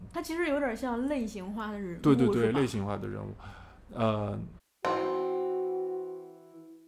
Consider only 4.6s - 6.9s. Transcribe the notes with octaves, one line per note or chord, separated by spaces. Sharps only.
E3 C4 F#4